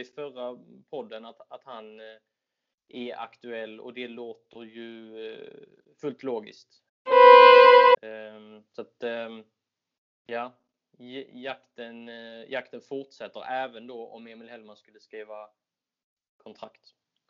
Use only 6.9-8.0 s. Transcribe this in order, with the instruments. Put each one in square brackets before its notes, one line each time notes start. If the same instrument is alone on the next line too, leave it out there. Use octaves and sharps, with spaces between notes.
[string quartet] B4 C5